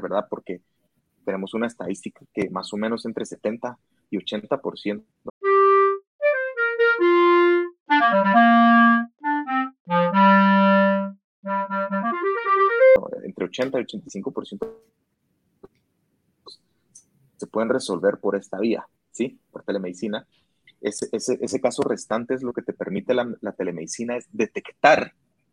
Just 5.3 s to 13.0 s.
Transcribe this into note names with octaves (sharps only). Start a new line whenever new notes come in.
G4
D5
C5
A#4
A#4
F4
D4
A#3
G3
G3
A#3
D4
C4
F3
G3
G3
G3
G3
A#3
F4
G4
A#4
G4
G4
A#4
C5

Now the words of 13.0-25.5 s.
entre 80 y 85% se pueden resolver por esta vía, ¿sí? Por telemedicina. Ese, ese, ese caso restante es lo que te permite la, la, telemedicina, es detectar